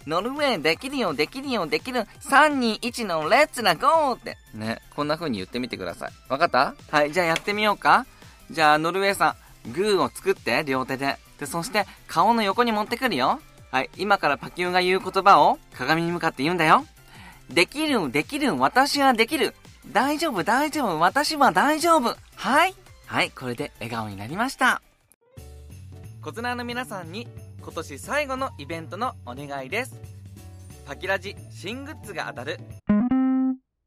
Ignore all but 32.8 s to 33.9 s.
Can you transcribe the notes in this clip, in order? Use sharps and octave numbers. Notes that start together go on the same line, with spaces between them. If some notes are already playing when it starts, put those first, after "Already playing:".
G#3
B3
C4